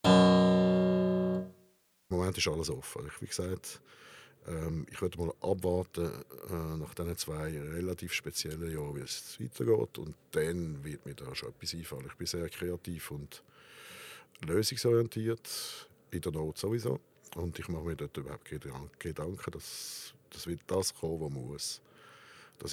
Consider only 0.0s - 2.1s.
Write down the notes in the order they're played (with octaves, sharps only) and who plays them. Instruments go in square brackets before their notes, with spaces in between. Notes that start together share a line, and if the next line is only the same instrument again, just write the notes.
[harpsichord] F#2 B2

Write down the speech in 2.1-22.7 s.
Moment ist alles offen. Wie gesagt, ähm, ich würde mal abwarten äh, nach diesen zwei relativ speziellen Jahren, wie es weitergeht. Und dann wird mir da schon etwas einfallen. Ich bin sehr kreativ und lösungsorientiert, in der Not sowieso. Und ich mache mir dort überhaupt keine Gedanken, dass, dass wird das kommen, was muss. Das